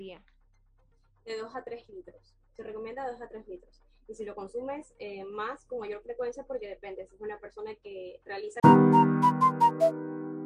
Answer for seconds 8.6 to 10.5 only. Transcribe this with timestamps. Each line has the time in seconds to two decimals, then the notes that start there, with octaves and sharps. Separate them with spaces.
8.63 D#3 G3 B3 A#5
8.93 A#5
9.23 B5
9.41 C6
9.61 A#5
9.81 E5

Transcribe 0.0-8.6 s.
día? De 2 a 3 litros. Se recomienda 2 a 3 litros. Y si lo consumes eh, más, con mayor frecuencia, porque depende, si es una persona que realiza